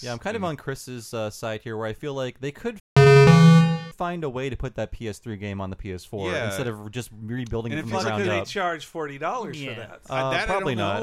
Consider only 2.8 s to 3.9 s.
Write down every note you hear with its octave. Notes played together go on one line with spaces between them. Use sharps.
C#3
C#3
C#3
E3